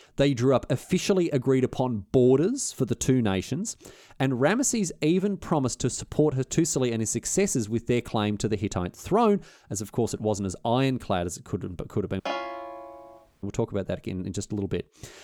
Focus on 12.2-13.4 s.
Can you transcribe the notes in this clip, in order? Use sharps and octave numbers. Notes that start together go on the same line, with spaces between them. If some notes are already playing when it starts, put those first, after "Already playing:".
C#4 E4 F4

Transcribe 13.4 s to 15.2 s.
We'll talk about that again in just a little bit